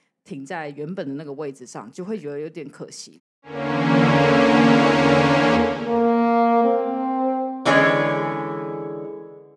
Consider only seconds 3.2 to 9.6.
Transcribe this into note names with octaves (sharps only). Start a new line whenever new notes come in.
E2 D3 A#3 C#4
A#3
C4
D3 E3 G#3 C#4 G#4 C#5